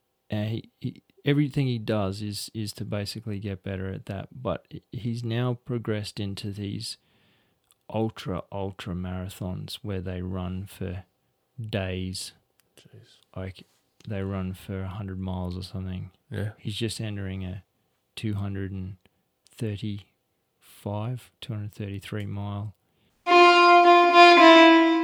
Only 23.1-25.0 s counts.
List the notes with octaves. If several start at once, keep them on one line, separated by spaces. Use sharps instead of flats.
F4
F4
F4
E4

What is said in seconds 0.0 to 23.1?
And he, he, everything he does is is to basically get better at that. But he's now progressed into these ultra ultra marathons where they run for days. Jeez. Like they run for hundred miles or something. Yeah. He's just entering a two hundred and thirty-five, two hundred thirty-three mile